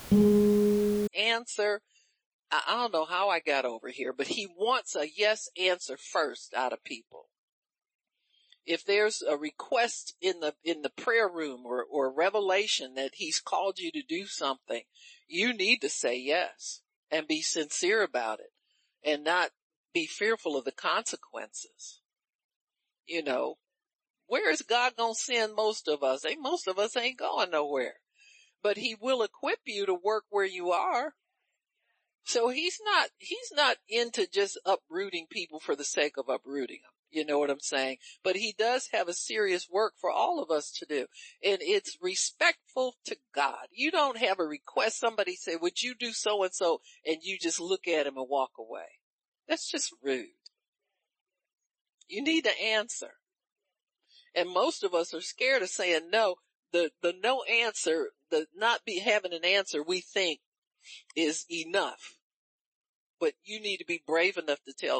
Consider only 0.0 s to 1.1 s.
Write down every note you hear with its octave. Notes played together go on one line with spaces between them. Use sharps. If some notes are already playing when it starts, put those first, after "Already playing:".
G#3